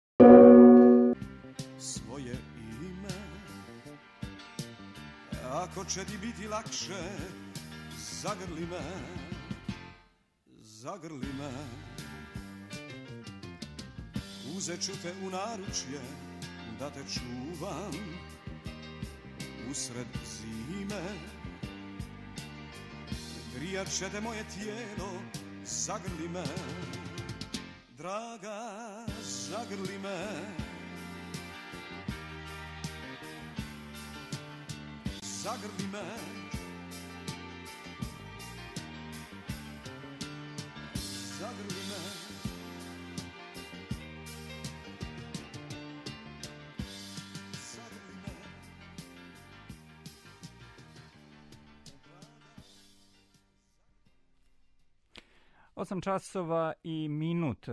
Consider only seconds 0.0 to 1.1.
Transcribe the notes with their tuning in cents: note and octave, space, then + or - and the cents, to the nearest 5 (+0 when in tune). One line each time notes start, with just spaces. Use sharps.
B3 -35 F#4 +10 C#5 +0